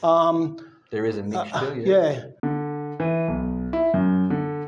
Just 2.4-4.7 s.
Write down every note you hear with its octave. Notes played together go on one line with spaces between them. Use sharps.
D3
E3
B1
E4
F#2
D3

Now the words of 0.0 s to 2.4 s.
Um, there is a mixture, yeah. yeah,